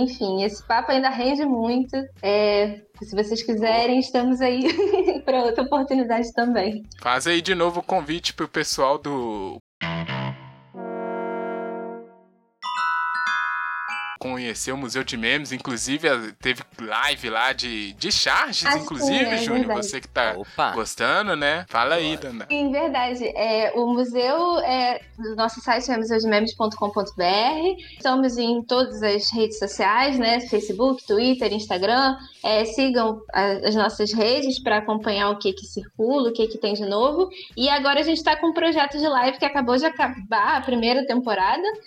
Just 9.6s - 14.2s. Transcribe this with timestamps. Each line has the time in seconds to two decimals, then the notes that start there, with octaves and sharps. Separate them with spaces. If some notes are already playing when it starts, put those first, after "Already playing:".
9.82 E2
10.08 C2
10.76 F#3 A#3 E4
12.62 B5 C6 D#6 B6
12.75 B5 E6 F#6 B6 E7
13.15 F#6 A6
13.27 C#6 D#6 F6 G#6 C7 D#7
13.88 G#5 D7 E7 F#7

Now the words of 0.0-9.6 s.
enfim, esse papo ainda rende muito. É, se vocês quiserem, estamos aí para outra oportunidade também. Faz aí de novo o convite pro pessoal do